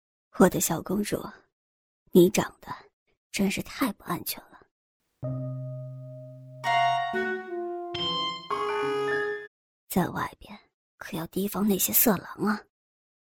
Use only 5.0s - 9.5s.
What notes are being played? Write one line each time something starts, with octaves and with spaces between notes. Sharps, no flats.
C3 D#5
F5 F#5 A#5 C#6
A3 F#4
F4
C#3 E3 F3 C6
G#4 C#6
A5 F#6 D7
C#3
G#6 A6